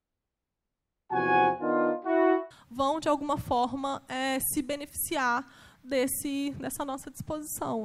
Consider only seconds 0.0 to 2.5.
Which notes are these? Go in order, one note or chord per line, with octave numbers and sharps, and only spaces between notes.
E2 C3 F3 F#4 F#5 G#5
D#3 B3 D4 D#4 F4
E4 F#4